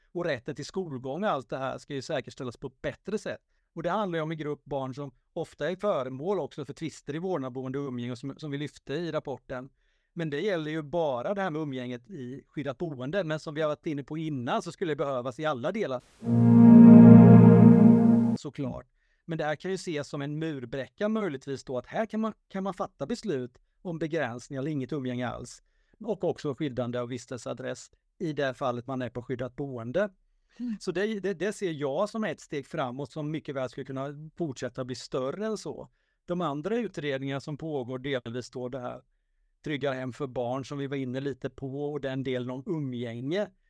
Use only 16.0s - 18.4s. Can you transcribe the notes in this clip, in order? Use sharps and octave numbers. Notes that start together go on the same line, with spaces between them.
A#2 F3 G#3 A#3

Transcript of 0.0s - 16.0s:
Och rätten till skolgång och allt det här ska ju säkerställas på ett bättre sätt. Och det handlar ju om en grupp barn som ofta är föremål också för tvister i vårdnadsboende och umgänge som, som vi lyfte i rapporten. Men det gäller ju bara det här med umgänget i skyddat boende. Men som vi har varit inne på innan så skulle det behövas i alla delar